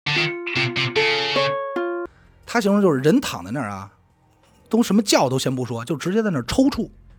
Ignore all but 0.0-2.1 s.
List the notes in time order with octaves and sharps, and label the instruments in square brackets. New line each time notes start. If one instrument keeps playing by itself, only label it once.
[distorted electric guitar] D3
[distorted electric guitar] D#3 [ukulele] F4
[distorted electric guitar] C3 [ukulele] F4
[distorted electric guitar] C3
[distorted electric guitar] C#3 [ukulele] A4
[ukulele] C#5
F4